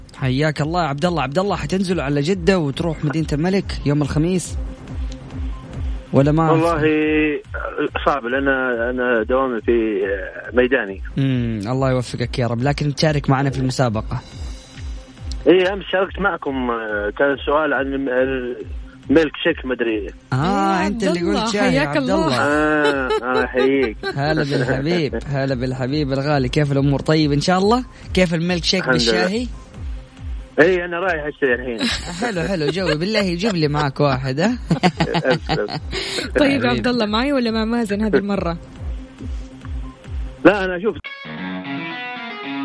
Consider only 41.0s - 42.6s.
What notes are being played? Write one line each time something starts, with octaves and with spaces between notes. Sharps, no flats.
C#5
D#2
F#2
C#3
E3
B3
A#3
G#4
C#3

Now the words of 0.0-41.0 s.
حياك الله. يا عبد الله عبد الله حتنزل على جدة وتروح مدينة الملك يوم الخميس؟ ولا ما والله صعب لأن أنا دوامي في ميداني. امم الله يوفقك يا رب. لكن تشارك معنا في المسابقة. إي أمس شاركت معكم آه، كان السؤال عن الميلك شيك مدري آه أنت اللي قلت حياك عبد الله. الله. آه أنا أحييك. هلا بالحبيب هلا بالحبيب الغالي. كيف الأمور؟ طيب إن شاء الله؟ كيف الميلك شيك. بالشاهي؟ اي أنا رايح أشتري الحين. حلو حلو جوي. بالله يجيب لي معك واحد ها. طيب. عبد الله معي ولا مع مازن هذه المرة؟ لا أنا شوف